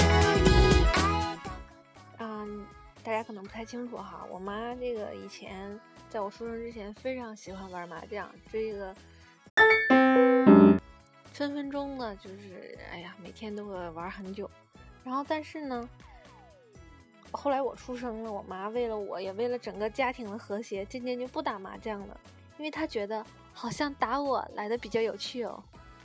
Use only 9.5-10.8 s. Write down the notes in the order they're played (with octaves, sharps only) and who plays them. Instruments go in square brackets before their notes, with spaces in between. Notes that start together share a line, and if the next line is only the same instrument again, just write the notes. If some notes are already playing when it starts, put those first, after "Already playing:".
[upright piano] A4 A6
C#7
C4
[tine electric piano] B4
[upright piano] F#2 [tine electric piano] G#3 D4 G4